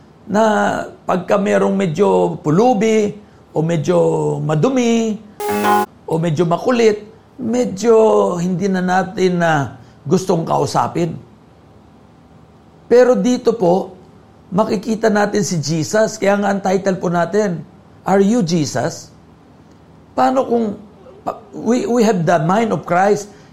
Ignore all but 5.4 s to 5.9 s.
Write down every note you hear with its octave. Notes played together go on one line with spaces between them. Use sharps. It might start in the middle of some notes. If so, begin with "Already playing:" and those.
Already playing: G#4
G#2
G#3 F#4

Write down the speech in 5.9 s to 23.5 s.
o medyo makulit, medyo hindi na natin na gustong kausapin. Pero dito po, makikita natin si Jesus. Kaya nga ang title po natin, Are You Jesus? Paano kung we, we have the mind of Christ,